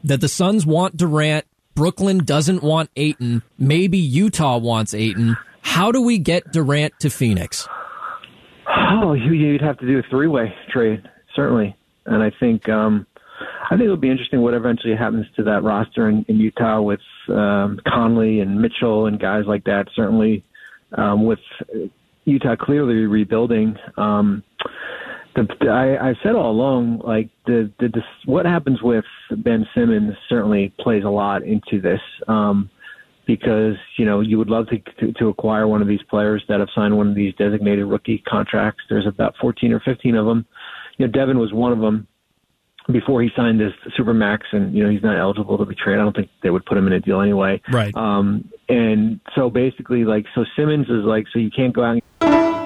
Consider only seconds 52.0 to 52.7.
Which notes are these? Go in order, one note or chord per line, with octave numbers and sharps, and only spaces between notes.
E4
D4
E4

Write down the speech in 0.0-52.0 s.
that the Suns want Durant, Brooklyn doesn't want Ayton, maybe Utah wants Ayton. How do we get Durant to Phoenix? Oh, you, you'd have to do a three-way trade, certainly. And I think, um, I think it'll be interesting what eventually happens to that roster in, in Utah with um, Conley and Mitchell and guys like that. Certainly, um, with Utah clearly rebuilding. Um, the, I, I've said all along, like the, the, the what happens with Ben Simmons certainly plays a lot into this. Um, because you know you would love to, to to acquire one of these players that have signed one of these designated rookie contracts. There's about 14 or 15 of them. You know, Devin was one of them before he signed this supermax, and you know he's not eligible to be traded. I don't think they would put him in a deal anyway. Right. Um, and so basically, like, so Simmons is like, so you can't go out and